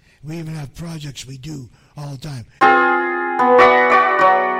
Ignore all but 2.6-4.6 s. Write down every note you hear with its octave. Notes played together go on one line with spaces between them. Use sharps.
C4 F4 G#4
B3
F#4 D5 E5 F#5
F#4 D5 E5
F#3 F#4